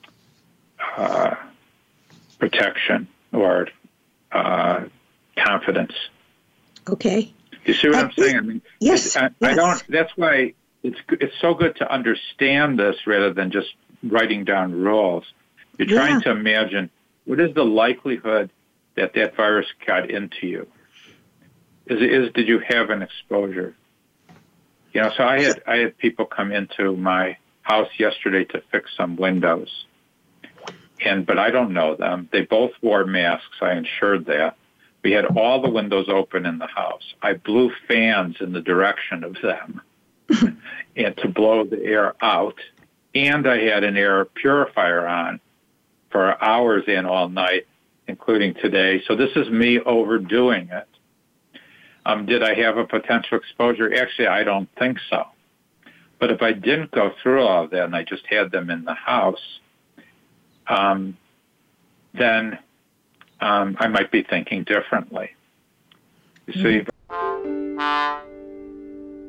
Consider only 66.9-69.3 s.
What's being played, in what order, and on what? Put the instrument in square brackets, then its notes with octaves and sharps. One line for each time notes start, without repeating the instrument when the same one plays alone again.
[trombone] F3 [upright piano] A4
[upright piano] G4
G4
D4
[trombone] D3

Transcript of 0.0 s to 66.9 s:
uh, protection or uh, confidence. Okay. You see what uh, I'm saying? I mean, yes, I, yes. I don't. That's why it's it's so good to understand this rather than just writing down rules. You're trying yeah. to imagine what is the likelihood that that virus got into you. Is is did you have an exposure? You know, so I had I had people come into my house yesterday to fix some windows, and but I don't know them. They both wore masks. I ensured that. We had all the windows open in the house. I blew fans in the direction of them and to blow the air out. And I had an air purifier on for hours and all night, including today. So this is me overdoing it. Um, did I have a potential exposure? Actually, I don't think so. But if I didn't go through all of that and I just had them in the house, um, then um, I might be thinking differently. You see mm-hmm.